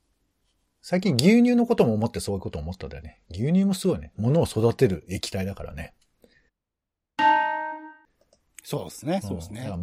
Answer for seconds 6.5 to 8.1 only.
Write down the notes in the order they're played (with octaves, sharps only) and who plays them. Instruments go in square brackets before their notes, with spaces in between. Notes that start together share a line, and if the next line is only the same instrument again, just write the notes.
[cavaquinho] D#4 [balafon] A5